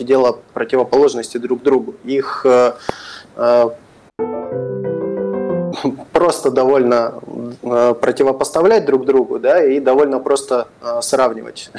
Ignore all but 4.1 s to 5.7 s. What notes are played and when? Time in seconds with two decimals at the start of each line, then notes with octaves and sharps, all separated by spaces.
4.19 B3 A4
4.33 F4 D5
4.42 C5
4.52 C3 B4
4.68 G3
4.84 E3 B4
5.01 G3 C5
5.17 G3 B4
5.33 B3 C5
5.49 F3 C5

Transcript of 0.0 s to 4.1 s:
дела, противоположности друг другу. Их э, э,